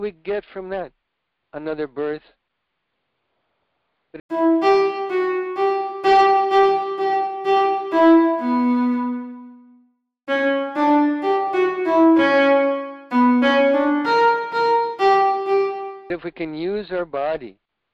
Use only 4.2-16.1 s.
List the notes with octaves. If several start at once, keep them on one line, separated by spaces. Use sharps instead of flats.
E4
G4
F#4
G4
G4
G4
G4
G4
E4
B3
C#4
D4
G4
F#4
E4
C#4
B3
C#4
D4
A#4
A#4
G4
G4